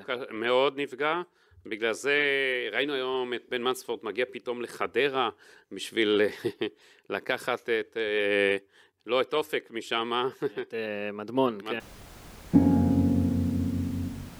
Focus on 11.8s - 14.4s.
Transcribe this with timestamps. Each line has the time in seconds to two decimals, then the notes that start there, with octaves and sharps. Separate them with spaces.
12.53 F#1 F2 A#3 C#4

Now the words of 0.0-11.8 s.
ק- מאוד נפגע, בגלל זה ראינו היום את בן מנספורד מגיע פתאום לחדרה בשביל לקחת את, אה, לא את אופק משם, את אה, מדמון, כן.